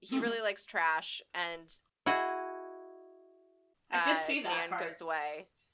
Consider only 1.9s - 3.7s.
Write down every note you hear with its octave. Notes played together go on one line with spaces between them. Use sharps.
E4 F#4 G#4 D#5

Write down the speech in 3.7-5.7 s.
I did uh, see that man part. goes away.